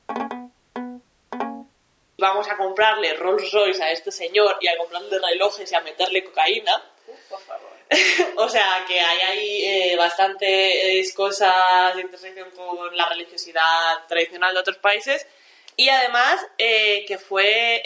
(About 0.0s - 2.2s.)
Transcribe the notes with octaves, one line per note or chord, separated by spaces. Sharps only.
A#3 C#4
B3
A#3 C#4
B3
B3
B3
A#3 C#4